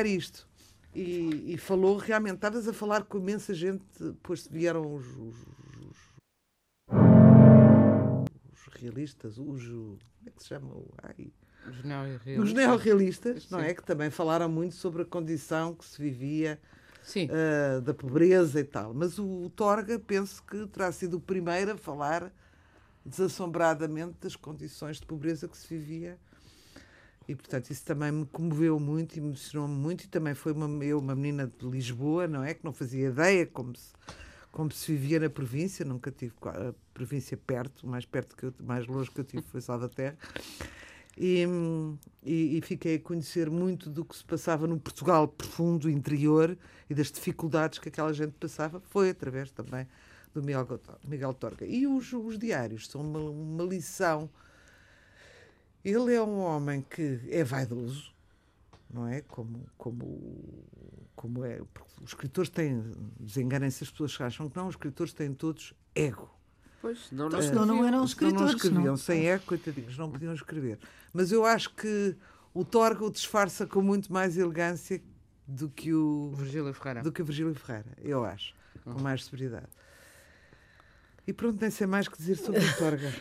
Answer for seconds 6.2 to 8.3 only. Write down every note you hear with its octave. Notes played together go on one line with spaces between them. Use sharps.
G#2 C3 D#3 F3 G3 A3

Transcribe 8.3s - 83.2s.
os realistas, os. Como é que se chama? Ai, os neorrealistas. Os neorrealistas, não é? Que também falaram muito sobre a condição que se vivia uh, da pobreza e tal. Mas o, o Torga, penso que terá sido o primeiro a falar desassombradamente das condições de pobreza que se vivia e, portanto, isso também me comoveu muito me emocionou-me muito. E também foi uma, eu, uma menina de Lisboa, não é? Que não fazia ideia como se, como se vivia na província. Nunca tive a província perto, mais perto que eu, mais longe que eu tive foi Salvaterra. E, e, e, fiquei a conhecer muito do que se passava no Portugal profundo, interior e das dificuldades que aquela gente passava. Foi através também do Miguel, Miguel Torga. E os, os diários são uma, uma lição ele é um homem que é vaidoso, não é? Como, como, como é. Os escritores têm. Desenganem-se as pessoas que acham que não, os escritores têm todos ego. Pois, não, não, não, não eram escritores. Não, não escreviam, não. sem ego, coitadinhos, não podiam escrever. Mas eu acho que o Torga o disfarça com muito mais elegância do que o Virgílio Ferreira. do que o Virgílio Ferreira, eu acho, com mais severidade. E pronto, nem sei mais que dizer sobre o Torga.